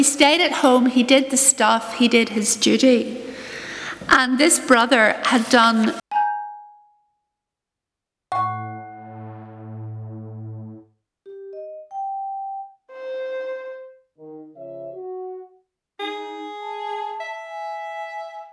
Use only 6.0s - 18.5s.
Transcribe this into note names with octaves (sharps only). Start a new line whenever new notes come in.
G#5 A#5 G6
A2 F#5 C#6
G4
D#5
G5
C5
D#3
C#3 F3 C#5 E5
F#4
D#4 G#4
A5
E5
G#5